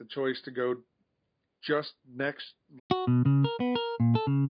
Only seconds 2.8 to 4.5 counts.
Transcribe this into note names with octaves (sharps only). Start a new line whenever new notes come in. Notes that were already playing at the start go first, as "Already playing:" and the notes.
F#4
B2
C#3
A#4
B3
A#4
A#2
A4
C#3